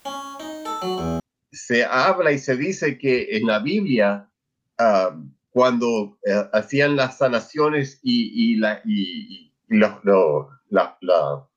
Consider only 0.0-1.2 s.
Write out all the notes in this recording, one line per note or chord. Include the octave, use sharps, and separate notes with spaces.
C#4
D#4
A4
F#3
E2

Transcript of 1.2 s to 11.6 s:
Se habla y se dice que en la Biblia, ah, cuando eh, hacían las sanaciones y, la, y, las